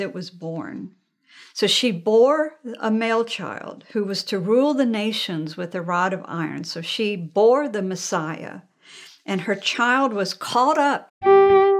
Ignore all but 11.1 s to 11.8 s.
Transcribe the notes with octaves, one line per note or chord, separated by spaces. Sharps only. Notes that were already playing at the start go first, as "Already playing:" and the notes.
G4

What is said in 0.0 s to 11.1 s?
it was born. So she bore a male child who was to rule the nations with a rod of iron. So she bore the Messiah and her child was caught up